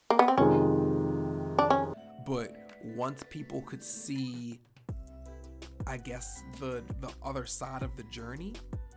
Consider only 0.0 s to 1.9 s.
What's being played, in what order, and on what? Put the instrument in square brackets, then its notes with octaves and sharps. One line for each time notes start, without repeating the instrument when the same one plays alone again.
[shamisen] A#3
B3
C4
[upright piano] F2 C3 D#3 G#3 [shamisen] C#4
[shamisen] D4
C#4